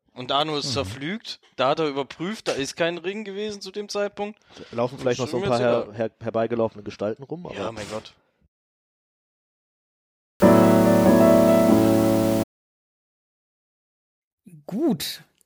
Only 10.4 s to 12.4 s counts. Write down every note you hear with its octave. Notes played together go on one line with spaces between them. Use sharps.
A2 F#3 B3 E4 D5
E5
D5
A2 F#3 B3 E4 C#5
E5
D5
E5
A2 F#3 C#4 E4